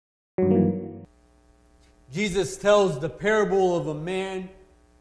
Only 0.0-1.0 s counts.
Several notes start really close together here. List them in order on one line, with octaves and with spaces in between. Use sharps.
F#3 G2 D#3 A#3 E3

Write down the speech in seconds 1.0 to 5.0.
Jesus tells the parable of a man